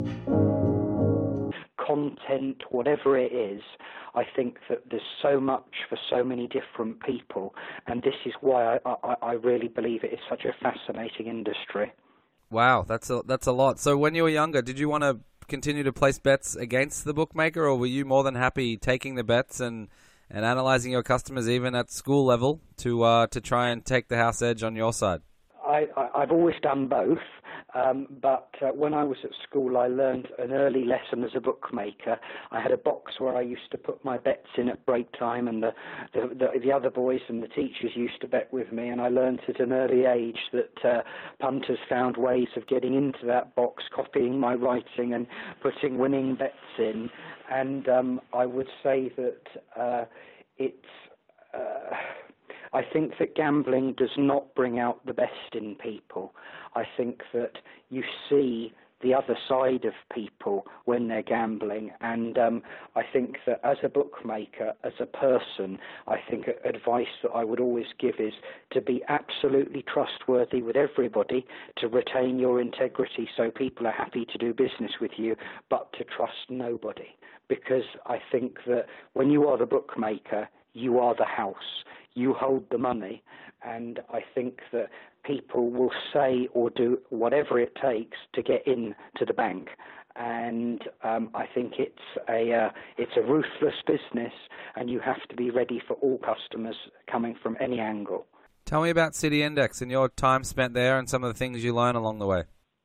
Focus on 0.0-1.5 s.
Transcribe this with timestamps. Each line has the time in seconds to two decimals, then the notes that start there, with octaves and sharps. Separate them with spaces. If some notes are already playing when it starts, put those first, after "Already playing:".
Already playing: A#1
0.27 G#2 D#3 A#3 C#4
0.62 A#1
0.96 G#2 D#3 A#3 C#4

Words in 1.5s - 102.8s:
content, whatever it is. I think that there's so much for so many different people, and this is why I, I, I really believe it is such a fascinating industry. Wow, that's a that's a lot. So when you were younger, did you want to continue to place bets against the bookmaker, or were you more than happy taking the bets and and analyzing your customers even at school level to uh, to try and take the house edge on your side? I, I, have always done both. Um, but uh, when I was at school, I learned an early lesson as a bookmaker. I had a box where I used to put my bets in at break time, and the, the, the, the other boys and the teachers used to bet with me. And I learned at an early age that uh, punters found ways of getting into that box, copying my writing and putting winning bets in. And um, I would say that uh, it's. Uh, I think that gambling does not bring out the best in people. I think that you see the other side of people when they're gambling. And um, I think that as a bookmaker, as a person, I think advice that I would always give is to be absolutely trustworthy with everybody, to retain your integrity so people are happy to do business with you, but to trust nobody because I think that when you are the bookmaker, you are the house. You hold the money, and I think that people will say or do whatever it takes to get in to the bank. And um, I think it's a uh, it's a ruthless business, and you have to be ready for all customers coming from any angle. Tell me about City Index and your time spent there, and some of the things you learn along the way.